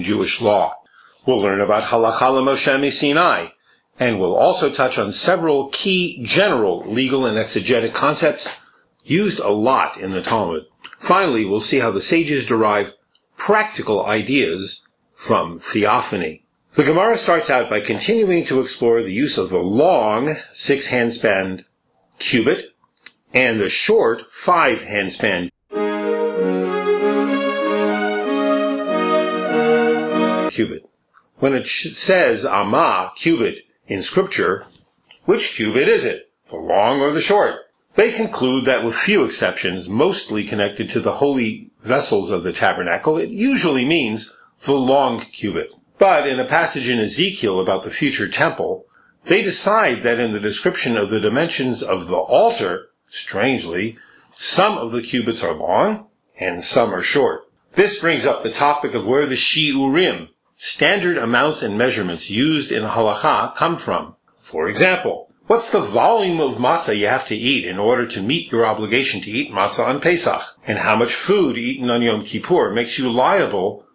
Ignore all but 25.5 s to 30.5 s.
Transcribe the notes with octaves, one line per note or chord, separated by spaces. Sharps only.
G#3 D#4 G#4
A#4
F#3 C#4
G#4
G#3 C#4
C#5
G#3 D#4
F#5
G#3 C#4 D#5
F#3 A#3 D#4 D#5
D#3 A#3 D#4 F#5
F#3 A#3 D#4 D#5